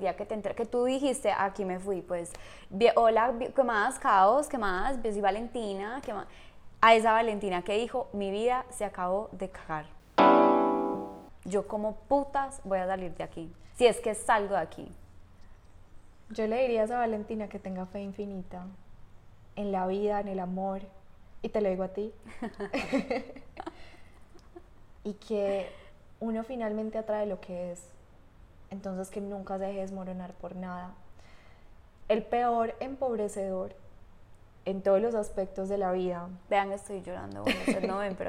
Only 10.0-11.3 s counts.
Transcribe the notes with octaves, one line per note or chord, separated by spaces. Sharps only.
G3 B3 C#4 D4 E4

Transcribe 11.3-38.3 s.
Yo como putas voy a salir de aquí, si es que salgo de aquí. Yo le diría a esa Valentina que tenga fe infinita en la vida, en el amor, y te lo digo a ti. y que uno finalmente atrae lo que es. Entonces que nunca se deje desmoronar por nada. El peor empobrecedor en todos los aspectos de la vida Vean, estoy llorando, bueno, ustedes no ven, pero